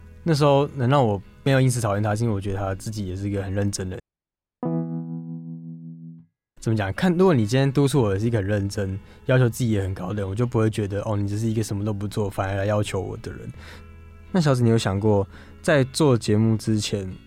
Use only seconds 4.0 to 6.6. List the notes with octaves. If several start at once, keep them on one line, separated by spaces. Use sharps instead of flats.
E3 B3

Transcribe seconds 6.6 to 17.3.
怎么讲？看，如果你今天督促我是一个很认真、要求自己也很高的人，我就不会觉得哦，你只是一个什么都不做，反而来要求我的人。那小紫，你有想过在做节目之前，